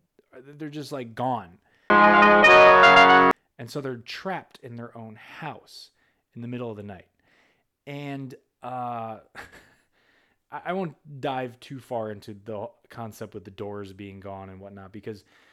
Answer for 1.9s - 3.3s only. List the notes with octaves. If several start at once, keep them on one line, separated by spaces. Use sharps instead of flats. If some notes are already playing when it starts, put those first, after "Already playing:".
Already playing: G#2 F3 G#3
D#5
F5
D#5
F#2 C#3 F#3 D#5
F5
F5
F#5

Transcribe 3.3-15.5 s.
And so they're trapped in their own house in the middle of the night. And, uh, I won't dive too far into the concept with the doors being gone and whatnot because